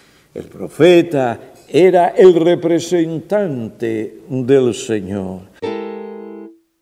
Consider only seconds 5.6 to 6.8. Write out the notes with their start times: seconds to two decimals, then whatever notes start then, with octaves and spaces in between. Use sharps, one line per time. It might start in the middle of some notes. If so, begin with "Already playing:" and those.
5.62 G#3 E4 G4 A4 A#4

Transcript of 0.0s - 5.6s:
El profeta era el representante del Señor.